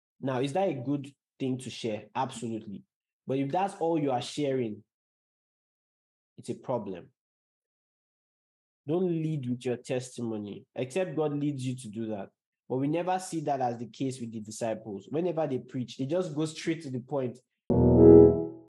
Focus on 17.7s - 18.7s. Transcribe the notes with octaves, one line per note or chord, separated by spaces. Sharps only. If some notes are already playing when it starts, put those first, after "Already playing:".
Already playing: E2 B2 F#3 A#3
E4 G#4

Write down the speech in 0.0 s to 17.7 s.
Now, is that a good thing to share? Absolutely. But if that's all you are sharing, it's a problem. Don't lead with your testimony, except God leads you to do that. But we never see that as the case with the disciples. Whenever they preach, they just go straight to the point